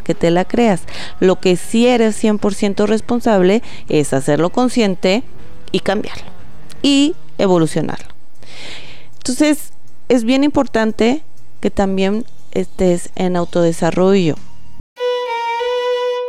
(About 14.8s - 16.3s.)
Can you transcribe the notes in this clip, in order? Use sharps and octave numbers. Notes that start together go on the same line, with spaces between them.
B4
A#4
B4